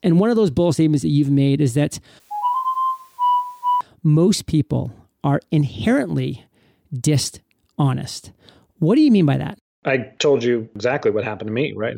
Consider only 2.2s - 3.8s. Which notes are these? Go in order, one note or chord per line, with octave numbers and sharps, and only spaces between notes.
G#5
B5
C6
C6
C6
B5
B5